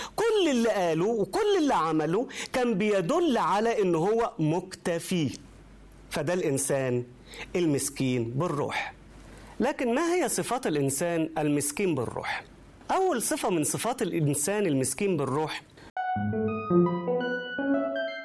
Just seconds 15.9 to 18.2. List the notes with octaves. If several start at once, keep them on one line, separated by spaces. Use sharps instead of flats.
F#5
G#2
A3
D#6
F3
B5
B3
F#6
C#4
E5
G6
C7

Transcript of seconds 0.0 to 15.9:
كل اللي قاله وكل اللي عمله كان بيدل على ان هو مكتفي. فده الإنسان المسكين بالروح. لكن ما هي صفات الإنسان المسكين بالروح؟ أول صفة من صفات الإنسان المسكين بالروح